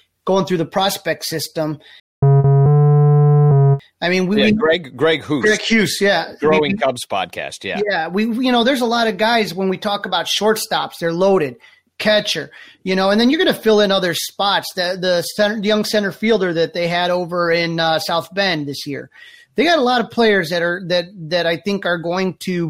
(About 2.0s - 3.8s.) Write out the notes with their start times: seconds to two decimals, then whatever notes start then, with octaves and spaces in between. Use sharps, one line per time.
2.22 C#3
2.44 C#3
2.66 D3
3.51 C#3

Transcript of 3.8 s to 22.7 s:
I mean, we, yeah, we Greg Greg Hoos, Greg Hughes, yeah, growing We- Cubs podcast. Yeah, Yeah, we you know there's a lot of guys when we talk about shortstops, they're loaded. Catcher, you know, and then you're going to fill in other spots. The the center, the young center fielder that they had over in uh, South Bend this year, they got a lot of players that are that that I think are going to